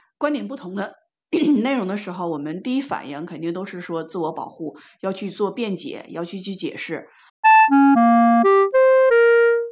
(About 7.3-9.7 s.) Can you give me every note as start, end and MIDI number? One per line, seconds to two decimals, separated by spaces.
7.45 7.63 81
7.71 7.93 61
7.96 8.42 58
8.44 8.64 67
8.74 9.09 72
9.10 9.68 70